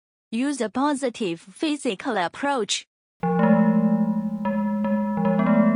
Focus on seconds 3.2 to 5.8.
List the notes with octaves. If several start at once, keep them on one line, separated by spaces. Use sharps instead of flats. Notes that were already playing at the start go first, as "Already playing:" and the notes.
F3
A3
G#3
G#3
G#3
F3
G#3
B3
A3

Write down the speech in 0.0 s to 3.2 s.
Use a positive physical approach.